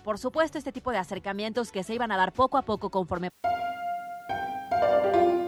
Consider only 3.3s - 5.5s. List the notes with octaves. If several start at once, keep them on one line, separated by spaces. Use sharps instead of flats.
F5
G5
F5
D5
D5
G4
F4